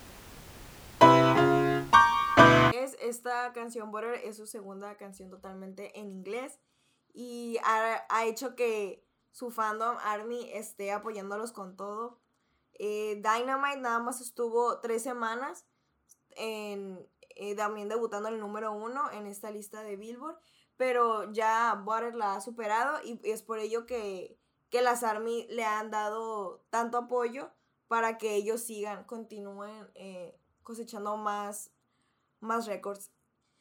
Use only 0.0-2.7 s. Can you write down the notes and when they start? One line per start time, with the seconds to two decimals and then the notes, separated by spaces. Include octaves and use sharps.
1.01 C3 E4 B4 B5
1.35 C#3 F4
1.93 A#5 C#6 D6 G6
2.37 D2 B2 E4 B4 D6 G6